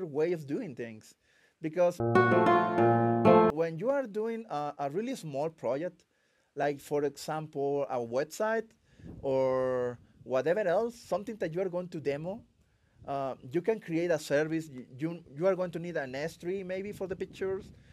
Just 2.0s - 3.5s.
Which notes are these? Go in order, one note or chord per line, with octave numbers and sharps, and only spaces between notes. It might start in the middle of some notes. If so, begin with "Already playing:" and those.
Already playing: A#2
F#4
F3 A3
F4
A#2
F3 A3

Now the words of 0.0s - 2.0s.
way of doing things, because